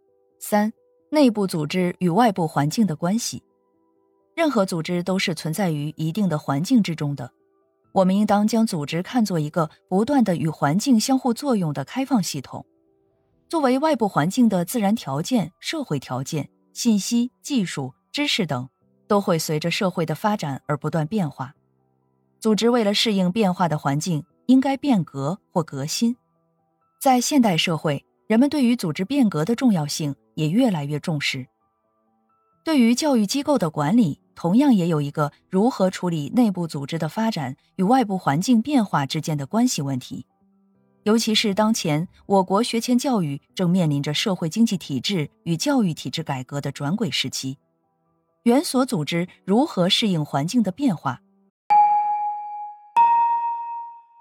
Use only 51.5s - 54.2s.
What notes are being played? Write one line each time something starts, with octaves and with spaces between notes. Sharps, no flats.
G#5
A#5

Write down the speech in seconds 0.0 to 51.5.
三、内部组织与外部环境的关系。任何组织都是存在于一定的环境之中的，我们应当将组织看作一个不断的与环境相互作用的开放系统。作为外部环境的自然条件、社会条件、信息、技术、知识等，都会随着社会的发展而不断变化。组织为了适应变化的环境，应该变革或革新。在现代社会，人们对于组织变革的重要性也越来越重视。对于教育机构的管理。同样也有一个如何处理内部组织的发展与外部环境变化之间的关系问题。尤其是当前我国学前教育正面临着社会经济体制与教育体制改革的转轨时期，园所组织如何适应环境的变化？